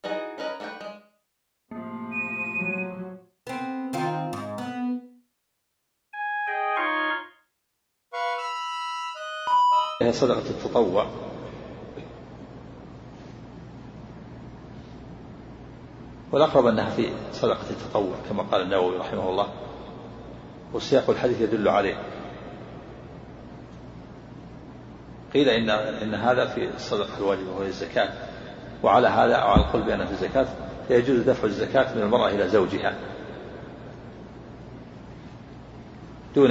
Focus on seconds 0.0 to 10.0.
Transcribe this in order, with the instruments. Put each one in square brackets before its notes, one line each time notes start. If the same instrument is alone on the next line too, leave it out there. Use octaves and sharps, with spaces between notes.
[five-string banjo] E3 D#4 F#4 G#4 D#5
C#4 A#4 B4 D#5
A3 D4 B4 D5 G5
G#3
[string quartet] A2 C3 F3 [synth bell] A#3
[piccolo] D#7
[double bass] F#3
[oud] B3 C4
D#3 C4 F4
G#2
B3
[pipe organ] G#5
G#4 D#5 G5
D#4 F4 C#5 F5 C6 C#6
[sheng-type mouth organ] B4 F5 C#6
B5 E6 F6
D#5 F#6
[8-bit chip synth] B5
[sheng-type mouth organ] D#5 E6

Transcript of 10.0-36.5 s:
هي صدقة التطوع. والأقرب أنها في صدقة التطوع كما قال النووي رحمه الله وسياق الحديث يدل عليه. قيل إن إن هذا في الصدقة الواجبة وهي الزكاة وعلى هذا أو على القول بأنها في الزكاة فيجوز دفع الزكاة من المرأة إلى زوجها دون